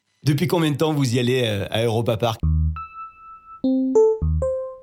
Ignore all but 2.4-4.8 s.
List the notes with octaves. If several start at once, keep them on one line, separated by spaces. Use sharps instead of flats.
D#2
E6
C4
A4
D#2
C5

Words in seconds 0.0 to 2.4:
Depuis combien de temps vous y allez à Europa Park?